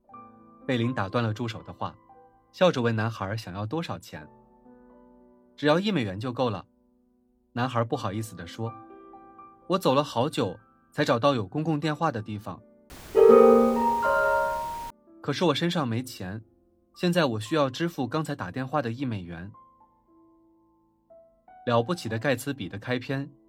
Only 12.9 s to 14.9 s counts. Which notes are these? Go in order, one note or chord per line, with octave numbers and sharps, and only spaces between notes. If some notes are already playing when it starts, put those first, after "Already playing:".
G4 A4 A#4 D5 G5
A#3 G#4 B4 C5 G5 D#6
G#4 A#5
C#5 D#5 C6 F6
A#5